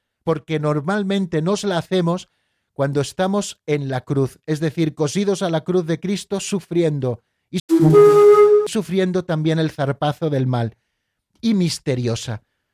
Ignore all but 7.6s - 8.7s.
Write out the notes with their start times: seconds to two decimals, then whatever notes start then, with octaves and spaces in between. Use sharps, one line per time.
7.70 E4
7.81 D#3
7.91 G#4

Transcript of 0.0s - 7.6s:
porque normalmente nos la hacemos cuando estamos en la cruz, es decir, cosidos a la cruz de Cristo, sufriendo, y